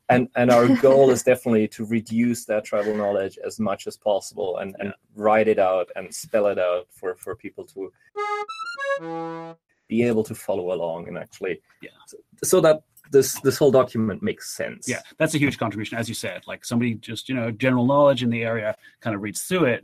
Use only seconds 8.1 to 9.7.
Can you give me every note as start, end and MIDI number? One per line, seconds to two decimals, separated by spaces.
8.17 8.42 68
8.49 8.62 88
8.65 8.74 89
8.78 8.97 73
8.98 9.51 52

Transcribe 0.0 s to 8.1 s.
and and our goal is definitely to reduce that tribal knowledge as much as possible and and write it out and spell it out for for people to